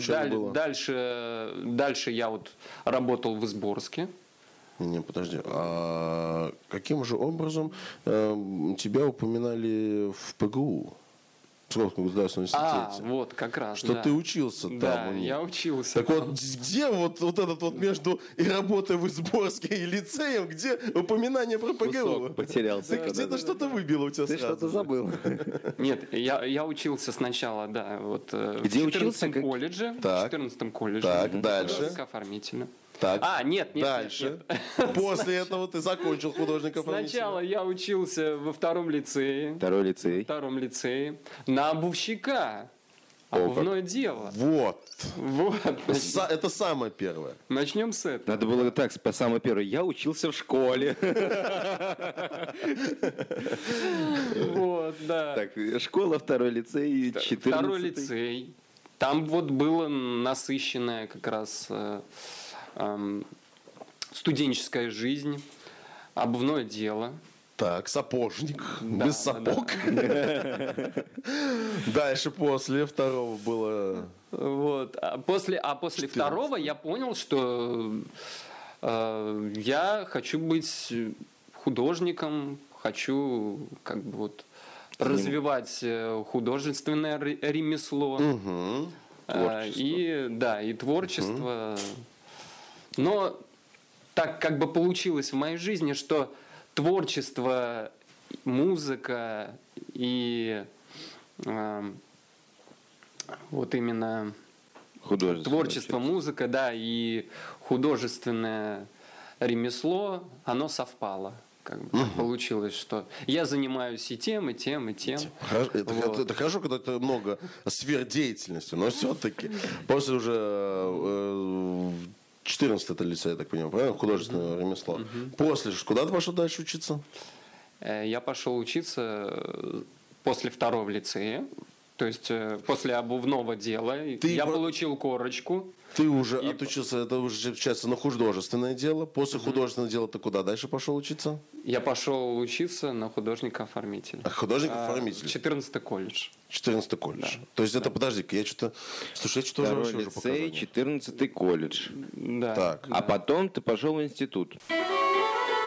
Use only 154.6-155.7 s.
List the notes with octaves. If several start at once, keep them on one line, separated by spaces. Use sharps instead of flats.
E4
F#4
G4 C#5
G4
A4
B4
A4